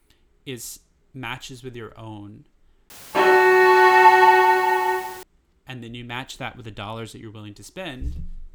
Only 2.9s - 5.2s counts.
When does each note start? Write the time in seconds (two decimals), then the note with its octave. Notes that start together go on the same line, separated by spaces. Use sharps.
3.15 F#4 A5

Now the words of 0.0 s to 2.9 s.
is matches with your own,